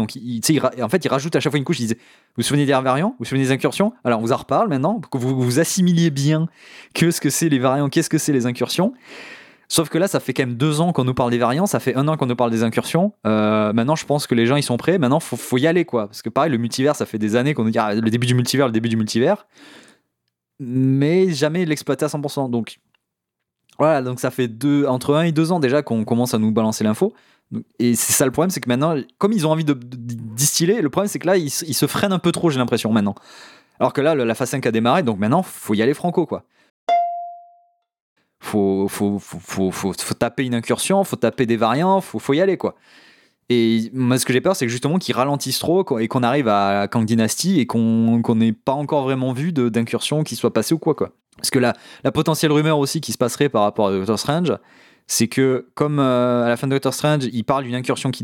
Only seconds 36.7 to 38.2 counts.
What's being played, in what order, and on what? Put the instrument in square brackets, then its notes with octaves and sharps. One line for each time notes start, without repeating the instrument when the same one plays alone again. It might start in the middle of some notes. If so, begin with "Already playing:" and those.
[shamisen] F5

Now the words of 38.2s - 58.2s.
faut, faut, faut, faut, faut, taper une incursion, faut taper des variants, faut, faut y aller quoi. Et moi, ce que j'ai peur, c'est que justement qu'ils ralentissent trop et qu'on arrive à Kang Dynasty et qu'on qu'on n'ait pas encore vraiment vu d'incursion qui soit passée ou quoi quoi. Parce que la, la potentielle rumeur aussi qui se passerait par rapport à Doctor Strange, c'est que comme euh, à la fin de Doctor Strange, il parle d'une incursion qui